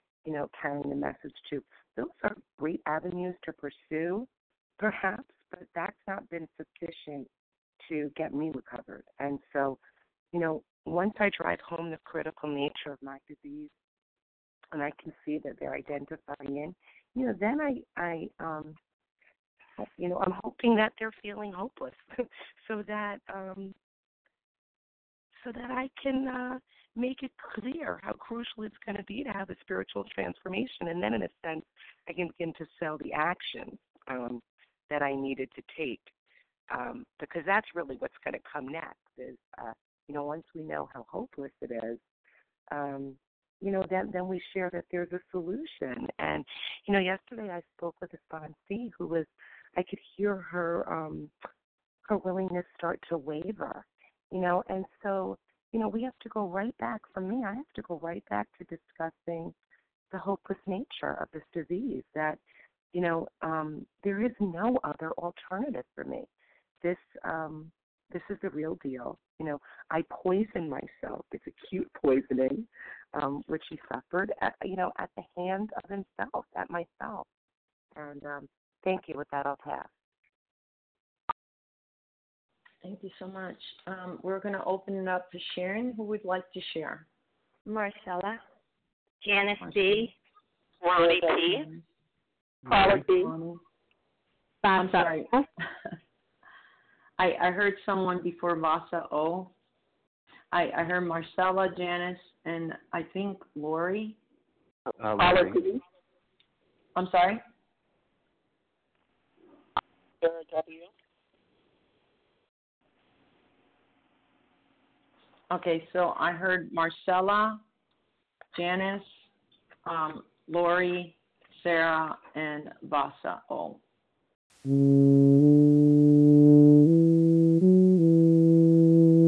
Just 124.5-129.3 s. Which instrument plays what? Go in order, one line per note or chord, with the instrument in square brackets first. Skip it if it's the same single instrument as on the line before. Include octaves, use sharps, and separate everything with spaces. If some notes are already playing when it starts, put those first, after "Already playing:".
[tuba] C#3
D3
E3
F#3
E3